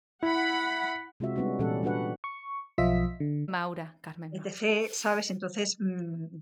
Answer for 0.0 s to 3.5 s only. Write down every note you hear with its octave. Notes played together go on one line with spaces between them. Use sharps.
E4 F#5 B5
C3 G#3 C4 F4 F#4 E5
G3 G#3 B3 C#4 D#4 F#4
A#2 E3 G3 C#4 A4 F#5
G3 D4 F#4 B4 F#5
C#6
B1 F3 F4 D#5 E5 B6
D3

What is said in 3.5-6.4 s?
Maura, Carmen Maura. etc., ¿sabes? Entonces, mmm,